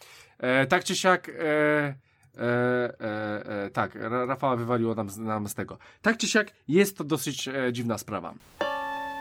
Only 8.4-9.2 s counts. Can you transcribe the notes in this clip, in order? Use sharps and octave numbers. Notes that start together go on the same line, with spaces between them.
C#4 D5 A5